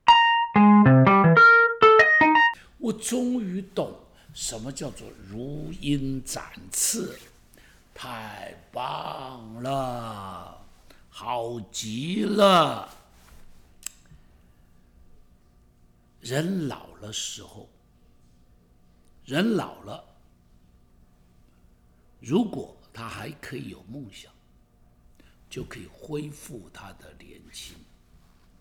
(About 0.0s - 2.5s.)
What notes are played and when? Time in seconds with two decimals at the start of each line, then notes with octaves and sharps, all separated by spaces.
0.08 A#5
0.56 G#3
0.86 C3
1.07 G3
1.24 E3
1.37 A#4
1.82 A4
1.99 D#5
2.21 D#4
2.35 A#5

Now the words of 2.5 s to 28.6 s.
我终于懂什么叫做如鹰展翅，太棒了！好极了！人老了时候，人老了，如果他还可以有梦想，就可以恢复他的年轻。